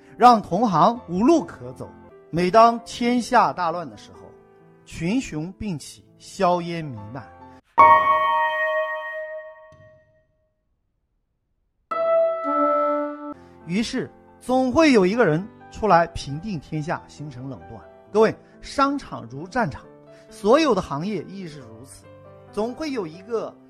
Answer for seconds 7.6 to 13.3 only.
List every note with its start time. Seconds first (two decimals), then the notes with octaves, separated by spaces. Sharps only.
7.78 D#5 A#5 C#6
11.91 E5
12.46 D4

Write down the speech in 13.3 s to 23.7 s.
于是总会有一个人出来平定天下，形成垄断。各位，商场如战场，所有的行业亦是如此，总会有一个